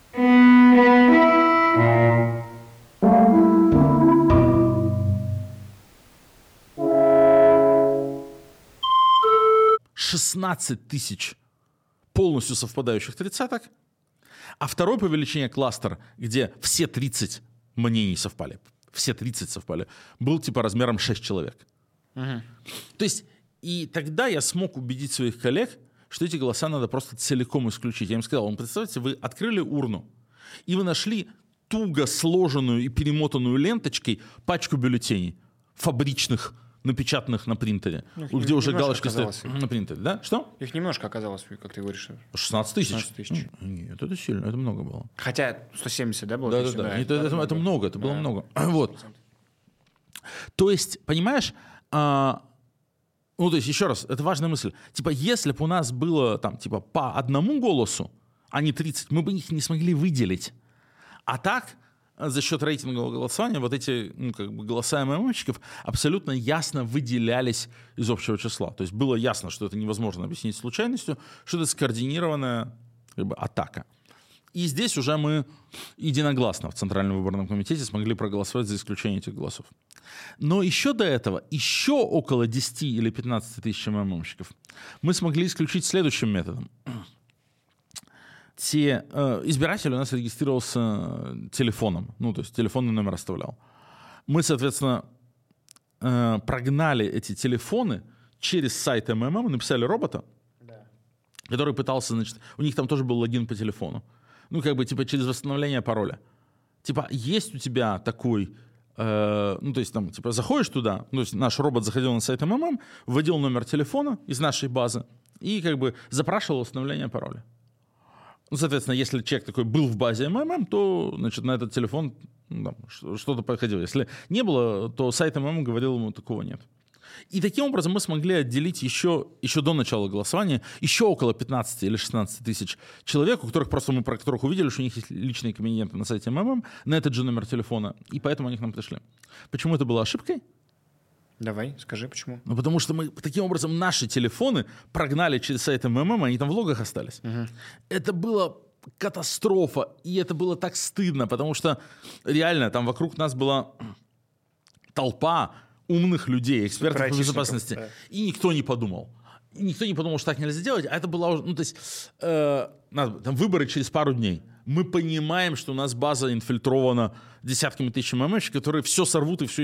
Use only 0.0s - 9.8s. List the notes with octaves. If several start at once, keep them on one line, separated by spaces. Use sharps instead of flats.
B3
B3
E4
A#2
G3 A3 A#3 F5
E4
D3 A#3 C4
G2 B2 D#5 D6
C#3 E4
C6
A4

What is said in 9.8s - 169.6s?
16 тысяч полностью совпадающих тридцаток, а второй по величине кластер, где все 30 мнений совпали, все 30 совпали, был типа размером 6 человек. То есть и тогда я смог убедить своих коллег, что эти голоса надо просто целиком исключить. Я им сказал, вам представьте, вы открыли урну, и вы нашли туго сложенную и перемотанную ленточкой пачку бюллетеней фабричных, напечатанных на принтере, Ну, их где уже стоит оказалось. на принтере. Да? Что? Их немножко оказалось, как ты говоришь. 16 тысяч? 16 тысяч. Нет, это сильно, это много было. Хотя 170, да, было? Да, да, тысяч? да. Это, это- это много, это было Да. много. Вот. То есть, понимаешь, а, ну, то есть, еще раз, это важная мысль. Типа, если бы у нас было там, типа, по одному голосу, а не 30, мы бы их не смогли выделить. А так, за счет рейтингового голосования, вот эти ну, как бы голоса МММщиков абсолютно ясно выделялись из общего числа. То есть было ясно, что это невозможно объяснить случайностью, что это скоординированная как бы, атака. И здесь уже мы единогласно в Центральном выборном комитете смогли проголосовать за исключение этих голосов. Но еще до этого, еще около 10 или 15 тысяч МММщиков мы смогли исключить следующим методом. Те, э, избиратель у нас регистрировался телефоном, ну, то есть телефонный номер оставлял. Мы, соответственно, э, прогнали эти телефоны через сайт МММ, написали робота, который пытался, значит, у них там тоже был логин по телефону. Ну, как бы, типа, через восстановление пароля. Типа, есть у тебя такой, э, ну, то есть, там, типа, заходишь туда, ну, то есть, наш робот заходил на сайт МММ, вводил номер телефона из нашей базы и, как бы, запрашивал восстановление пароля. Ну, соответственно, если человек такой был в базе МММ, то, значит, на этот телефон ну, что-то проходило. Если не было, то сайт МММ говорил ему, такого нет. И таким образом мы смогли отделить еще, еще до начала голосования еще около 15 или 16 тысяч человек, у которых просто мы про которых увидели, что у них есть личные кабинеты на сайте МММ, на этот же номер телефона, и поэтому они к нам пришли. Почему это было ошибкой? Давай, скажи, почему. Ну, потому что мы таким образом наши телефоны прогнали через сайт МММ, они там в логах остались. Это было катастрофа, и это было так стыдно, потому что реально там вокруг нас была толпа умных людей, экспертов по безопасности, да. и никто не подумал. И никто не подумал, что так нельзя делать, а это было уже, ну, то есть, э, там выборы через пару дней. Мы понимаем, что у нас база инфильтрована десятками тысяч ММЧ, которые все сорвут и все